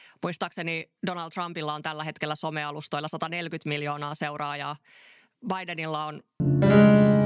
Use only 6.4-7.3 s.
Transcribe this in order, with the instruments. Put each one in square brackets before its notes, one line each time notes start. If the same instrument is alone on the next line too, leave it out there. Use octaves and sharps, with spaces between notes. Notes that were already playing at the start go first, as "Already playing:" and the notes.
Already playing: [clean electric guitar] F2 C#3 F3 A3 D4
[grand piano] G3
G#3